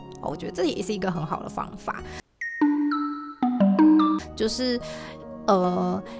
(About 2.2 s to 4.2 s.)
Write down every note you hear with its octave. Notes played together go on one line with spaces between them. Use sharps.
A#6
D4
E6
B3
G3
D#4
D6